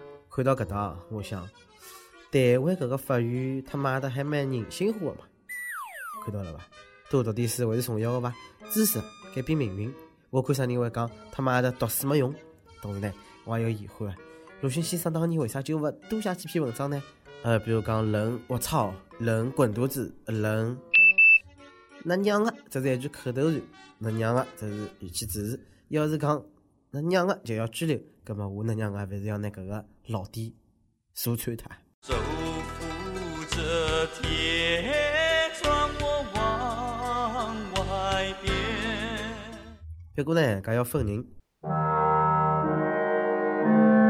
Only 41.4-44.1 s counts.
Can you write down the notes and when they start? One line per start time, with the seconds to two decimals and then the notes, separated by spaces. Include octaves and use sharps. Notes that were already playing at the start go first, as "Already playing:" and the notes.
41.63 D#2 D#3 F#3
42.63 F#2 D#3 G#3 D#4
43.62 C2 C3 D#3 A3